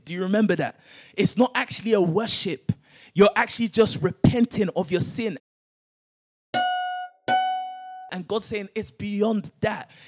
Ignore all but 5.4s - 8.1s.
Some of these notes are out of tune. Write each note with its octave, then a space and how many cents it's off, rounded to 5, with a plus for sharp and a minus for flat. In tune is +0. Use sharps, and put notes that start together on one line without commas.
F#5 -25
F#5 +15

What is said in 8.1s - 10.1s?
And God's saying it's beyond that.